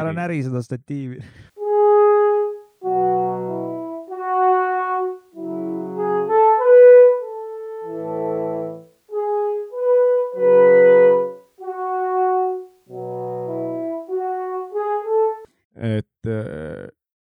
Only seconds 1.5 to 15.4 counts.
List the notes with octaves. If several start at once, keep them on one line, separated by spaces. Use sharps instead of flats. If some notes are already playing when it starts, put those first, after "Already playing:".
G#4
B2 F#3 F#4
E4
F#4
C#3 F#3 E4
G#4
A4
B4
A4
A2 E3
G#4
B4
C#3 F#3 B4
F#4
B2 F#3
E4
F#4
G#4
A4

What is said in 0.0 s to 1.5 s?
ära näri seda statiivi.